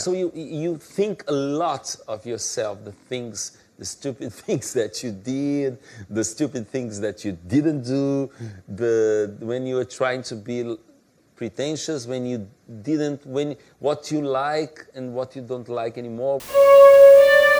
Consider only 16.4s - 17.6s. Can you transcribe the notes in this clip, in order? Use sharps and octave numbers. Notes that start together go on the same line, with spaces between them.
C#5
D5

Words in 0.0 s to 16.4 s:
So you you think a lot of yourself, the things, the stupid things that you did, the stupid things that you didn't do, the when you were trying to be pretentious, when you didn't, when what you like and what you don't like anymore.